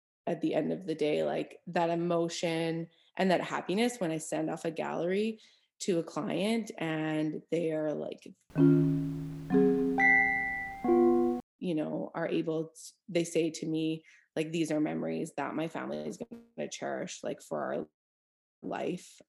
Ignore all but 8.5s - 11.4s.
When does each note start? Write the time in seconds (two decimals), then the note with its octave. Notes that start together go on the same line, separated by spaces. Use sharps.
8.56 D#3 C#4 F4
9.50 F#3 C4 G#4
9.98 G5 B6 C7
10.84 B3 F4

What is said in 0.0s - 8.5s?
at the end of the day like that emotion and that happiness when I send off a gallery to a client and they are like